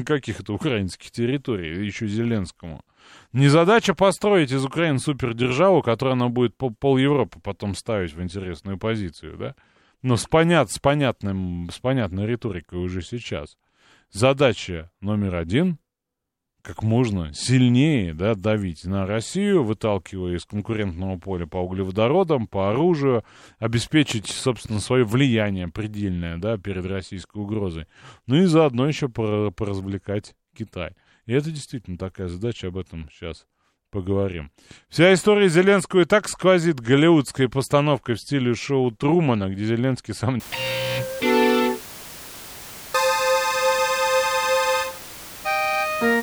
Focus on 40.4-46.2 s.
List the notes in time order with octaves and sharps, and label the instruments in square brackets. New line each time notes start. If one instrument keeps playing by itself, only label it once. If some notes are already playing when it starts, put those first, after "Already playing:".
[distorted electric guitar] B1 A#5 [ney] C5
[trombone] B3 [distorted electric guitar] D4 [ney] F#4 [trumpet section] A4
[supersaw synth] C5 A5 D#6
[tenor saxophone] D#5 [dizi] G5
[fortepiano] A#3 [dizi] A#4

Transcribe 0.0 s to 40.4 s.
каких-то украинских территорий, еще Зеленскому. Не задача построить из Украины супердержаву, которая она будет пол Европы потом ставить в интересную позицию, да? Но с, понят, с, понятным, с понятной риторикой уже сейчас. Задача номер один как можно сильнее да, давить на Россию, выталкивая из конкурентного поля по углеводородам, по оружию, обеспечить, собственно, свое влияние предельное да, перед российской угрозой. Ну и заодно еще поразвлекать Китай. И это действительно такая задача, об этом сейчас поговорим. Вся история Зеленского и так сквозит голливудской постановкой в стиле шоу Трумана, где Зеленский сам